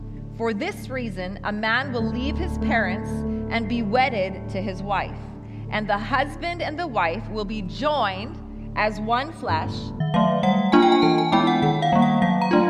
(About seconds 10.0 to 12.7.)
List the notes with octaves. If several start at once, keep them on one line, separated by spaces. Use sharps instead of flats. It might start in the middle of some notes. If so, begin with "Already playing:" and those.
Already playing: D#3 E5
F#3 A3 F5
G3 F#5
A#3 D4 F4 G#5
G5
G#5
E3 A5
G#5
G#3 B3 E4 G5
F#5
D#3 F#5
F5
G3 A#3
F#5
F#3 F5
A#5
A3 D4 F4